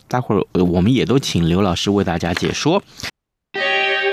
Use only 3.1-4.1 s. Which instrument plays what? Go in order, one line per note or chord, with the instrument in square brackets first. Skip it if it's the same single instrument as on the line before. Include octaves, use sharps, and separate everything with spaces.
[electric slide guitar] G4 [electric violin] C#5 D#5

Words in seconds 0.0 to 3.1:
待会儿我们也都请刘老师为大家解说。